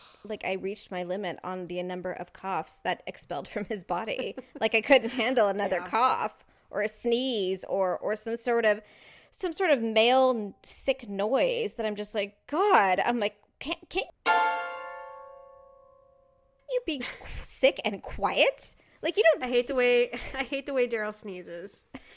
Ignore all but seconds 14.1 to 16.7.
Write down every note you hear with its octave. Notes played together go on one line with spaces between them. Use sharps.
C5 C#5 F5 A5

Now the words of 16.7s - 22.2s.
you be sick and quiet? Like you don't I hate the way I hate the way Daryl sneezes.